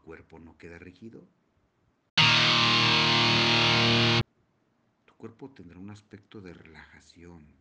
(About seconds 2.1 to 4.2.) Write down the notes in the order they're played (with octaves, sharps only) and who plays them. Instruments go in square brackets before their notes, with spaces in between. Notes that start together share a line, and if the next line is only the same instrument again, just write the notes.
[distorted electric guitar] A#2 D#3